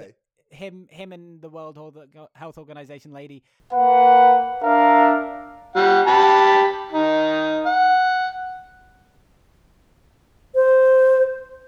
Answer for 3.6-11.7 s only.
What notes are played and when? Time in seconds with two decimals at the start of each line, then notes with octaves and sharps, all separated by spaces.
3.73 A#3 B4 F#5
4.63 D4 A#4 E5 F5
5.76 G3 F#5
6.07 G4 A5 B5
6.92 D#3 D#4
7.66 F#5
10.55 C5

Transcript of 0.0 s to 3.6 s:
th- him him and the world Health- health organization lady